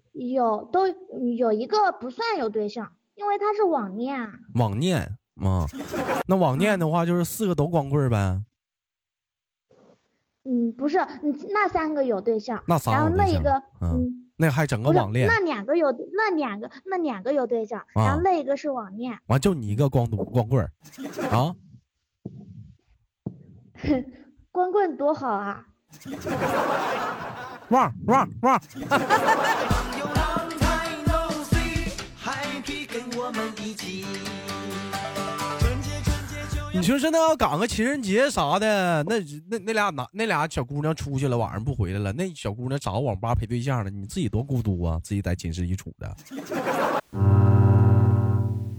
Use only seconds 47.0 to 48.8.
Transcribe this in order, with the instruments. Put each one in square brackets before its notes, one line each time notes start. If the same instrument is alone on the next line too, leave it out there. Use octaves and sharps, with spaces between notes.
[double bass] G2 A#2